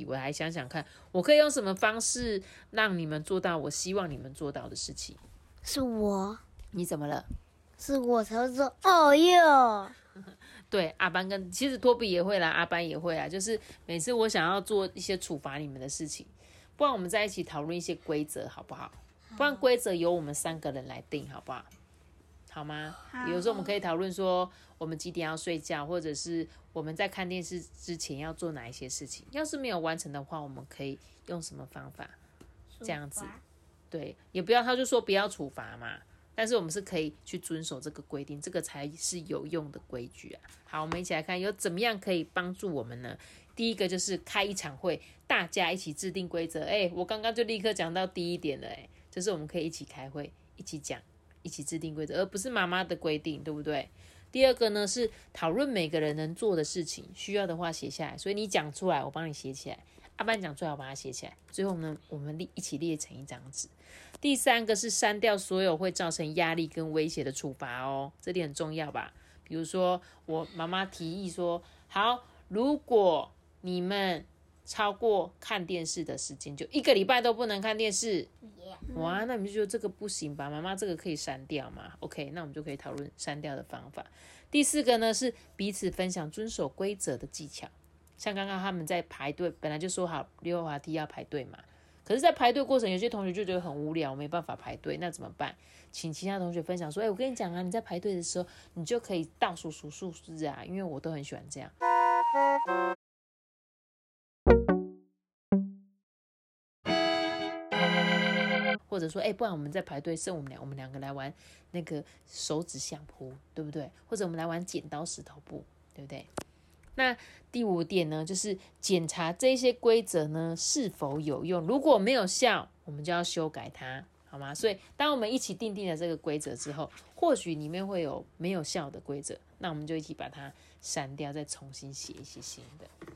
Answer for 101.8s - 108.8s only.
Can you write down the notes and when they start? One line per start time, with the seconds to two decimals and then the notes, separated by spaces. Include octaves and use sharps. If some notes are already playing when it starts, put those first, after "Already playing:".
101.81 F4 B4 A#5
102.34 C#4
102.67 F#3 F4 C5
104.47 C2 F#3 A#3 A#4
104.69 F#3 D4 F#4
105.52 G3
106.86 E4 G#4 F#5
107.72 F3 G#3 C5 F5 G5 B5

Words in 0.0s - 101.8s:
我来想想看，我可以用什么方式让你们做到我希望你们做到的事情。是我？你怎么了？是我才会说哦哟。对，阿班跟其实托比也会啦，阿班也会啊。就是每次我想要做一些处罚你们的事情，不然我们在一起讨论一些规则好不好？不然规则由我们三个人来定好不好？好吗？比如说，我们可以讨论说，我们几点要睡觉，或者是我们在看电视之前要做哪一些事情。要是没有完成的话，我们可以用什么方法？这样子，对，也不要他就说不要处罚嘛。但是我们是可以去遵守这个规定，这个才是有用的规矩啊。好，我们一起来看有怎么样可以帮助我们呢？第一个就是开一场会，大家一起制定规则。哎，我刚刚就立刻讲到第一点了，哎，就是我们可以一起开会，一起讲。一起制定规则，而不是妈妈的规定，对不对？第二个呢是讨论每个人能做的事情，需要的话写下来。所以你讲出来，我帮你写起来；阿班讲出来，我把它写起来。最后呢，我们列一起列成一张纸。第三个是删掉所有会造成压力跟威胁的处罚哦，这点很重要吧？比如说，我妈妈提议说，好，如果你们。超过看电视的时间，就一个礼拜都不能看电视。哇，那你们就觉得这个不行吧？妈妈，这个可以删掉吗？OK，那我们就可以讨论删掉的方法。第四个呢是彼此分享遵守规则的技巧，像刚刚他们在排队，本来就说好溜滑梯要排队嘛。可是，在排队过程，有些同学就觉得很无聊，没办法排队，那怎么办？请其他同学分享说：“哎，我跟你讲啊，你在排队的时候，你就可以倒数数数字啊，因为我都很喜欢这样。